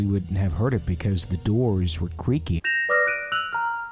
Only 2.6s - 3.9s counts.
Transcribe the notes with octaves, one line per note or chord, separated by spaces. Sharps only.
G6 A#6 E7 F7
B4 D5 D6 D#6 F6 A#6
F#6 D7 D#7
E6 F#6 F7 F#7
A#5 F6